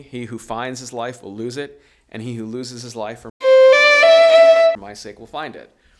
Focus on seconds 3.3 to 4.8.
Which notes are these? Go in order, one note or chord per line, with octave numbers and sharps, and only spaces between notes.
C5
D5
E5
E5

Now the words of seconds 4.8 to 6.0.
my sake will find it.